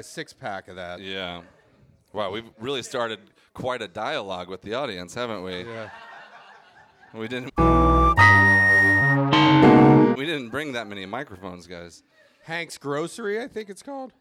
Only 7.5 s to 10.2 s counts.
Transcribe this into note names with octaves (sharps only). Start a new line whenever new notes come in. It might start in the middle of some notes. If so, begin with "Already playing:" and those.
B1 E3 D6
G2 A#5 D#6 A#6 B6
C#3
D#4 A5 C6
B2 G#3 A#3 F#5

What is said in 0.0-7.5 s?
six pack of that. Yeah. Wow, we've really started quite a dialogue with the audience, haven't we? Yeah. We didn't.